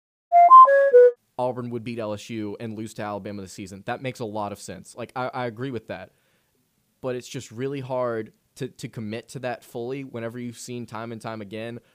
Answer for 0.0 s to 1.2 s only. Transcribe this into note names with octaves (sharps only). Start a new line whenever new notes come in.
F5
C6
C#5
B4